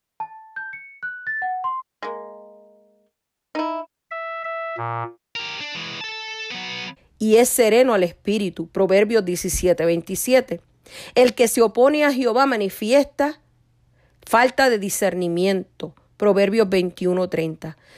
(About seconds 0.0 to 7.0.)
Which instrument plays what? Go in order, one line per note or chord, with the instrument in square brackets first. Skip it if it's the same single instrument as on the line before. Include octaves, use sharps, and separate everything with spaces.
[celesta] A5
G6
C#7
F#6
A6
F#5
C6
[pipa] G#3 A#3
D#4 E4
[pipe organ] E5
E5
A#2
[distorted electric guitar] G4 A#4
D4
E3 G#3
A4 A5
F#3 B3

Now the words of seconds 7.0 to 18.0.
y es sereno al espíritu. Proverbios 17, 27. El que se opone a Jehová manifiesta falta de discernimiento. Proverbios 21, 30.